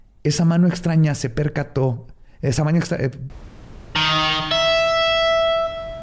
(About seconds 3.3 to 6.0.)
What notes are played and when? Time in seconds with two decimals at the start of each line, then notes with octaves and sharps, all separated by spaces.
3.96 D#3
4.51 E5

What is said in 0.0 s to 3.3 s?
esa mano extraña se percató, esa mano extra- eh,